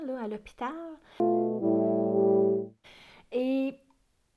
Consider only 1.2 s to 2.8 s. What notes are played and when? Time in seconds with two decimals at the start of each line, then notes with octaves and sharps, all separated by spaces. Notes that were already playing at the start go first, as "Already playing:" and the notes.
Already playing: B2 A3 F4
1.60 A2 G3 E4
2.13 G4